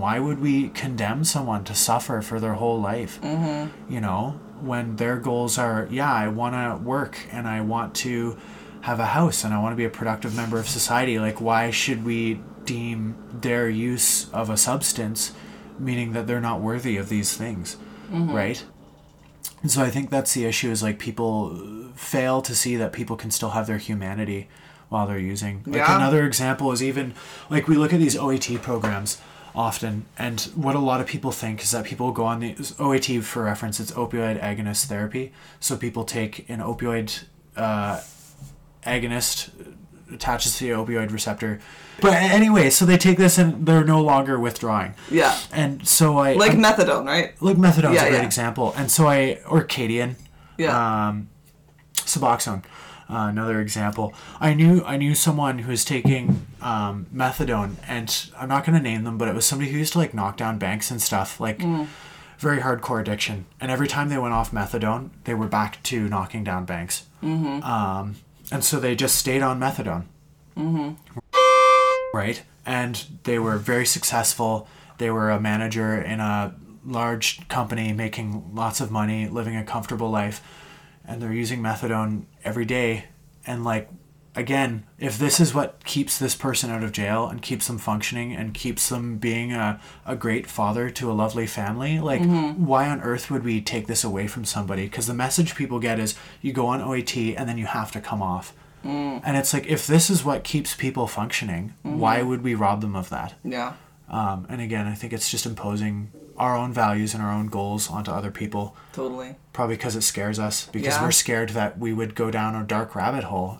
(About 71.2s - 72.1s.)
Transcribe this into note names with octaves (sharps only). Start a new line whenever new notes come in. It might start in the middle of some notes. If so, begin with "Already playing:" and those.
C5 D6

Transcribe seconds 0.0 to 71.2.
Why would we condemn someone to suffer for their whole life? Mm-hmm. You know, when their goals are, yeah, I want to work and I want to have a house and I want to be a productive member of society. Like, why should we deem their use of a substance meaning that they're not worthy of these things, right? And so I think that's the issue is like people fail to see that people can still have their humanity while they're using. Like Yeah. another example is even like we look at these OAT programs often and what a lot of people think is that people go on the OAT for reference it's opioid agonist therapy. So people take an opioid uh, agonist attaches to the opioid receptor. But anyway, so they take this and they're no longer withdrawing. Yeah. And so I Like I'm- methadone, right? like methadone's Yeah, a great yeah. example, and so I or Kadian, Yeah. um, Suboxone, uh, another example. I knew I knew someone who was taking um, methadone, and I'm not going to name them, but it was somebody who used to like knock down banks and stuff, like Mm. very hardcore addiction. And every time they went off methadone, they were back to knocking down banks. Mm-hmm. Um, and so they just stayed on methadone mm-hmm.